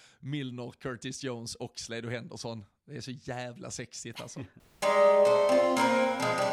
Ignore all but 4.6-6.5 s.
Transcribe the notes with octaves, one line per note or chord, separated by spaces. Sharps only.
G3 G#3 D#4
A3 C5
C4 F4
A#3 C4 A#4 B4
F3 G#3
G3 D4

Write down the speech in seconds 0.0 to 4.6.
Milner, Curtis Jones, Oxlade och Henderson. Det är så jävla sexigt alltså.